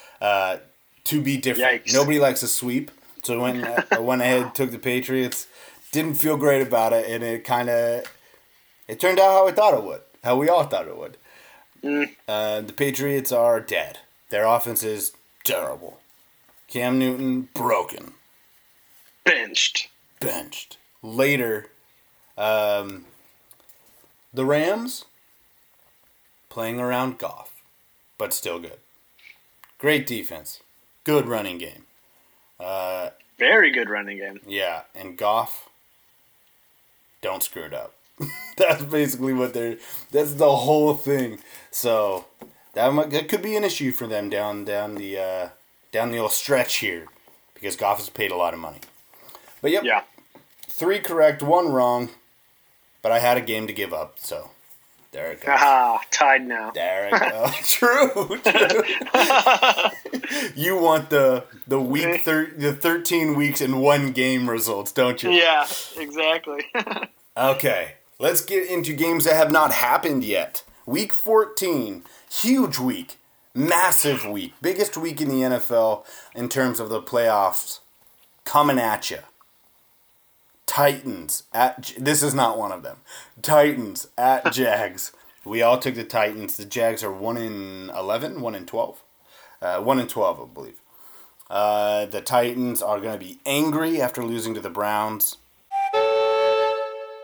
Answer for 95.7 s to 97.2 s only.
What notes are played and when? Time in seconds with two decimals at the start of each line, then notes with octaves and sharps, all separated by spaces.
95.71 G5
95.94 A4 C#5